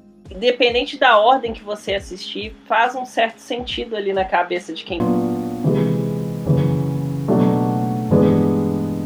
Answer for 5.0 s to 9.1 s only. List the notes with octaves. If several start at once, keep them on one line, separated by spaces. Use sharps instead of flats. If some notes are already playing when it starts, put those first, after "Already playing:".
Already playing: A#2 F#3 B3 D4 F4
C3 E3 G#3
F#2 C#3 E3
B2 F#3 A3 D4
G2 E3 G#3 B3 D4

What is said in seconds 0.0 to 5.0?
independente da ordem que você assistir, faz um certo sentido ali na cabeça de quem